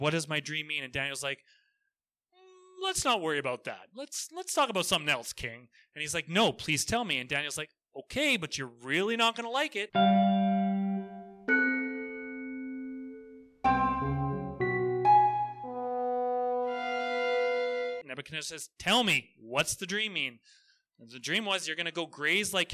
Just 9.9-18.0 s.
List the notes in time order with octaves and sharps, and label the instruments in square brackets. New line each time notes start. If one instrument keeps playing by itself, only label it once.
[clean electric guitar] G3 F5
[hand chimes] C4 A4 F#6 C#7
[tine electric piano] C2 B3 [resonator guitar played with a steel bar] C4 G5
[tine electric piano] D2 C#3
F#3
B2 F#4 B6
[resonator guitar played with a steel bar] G#5
[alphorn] B3
[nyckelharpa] B4 F5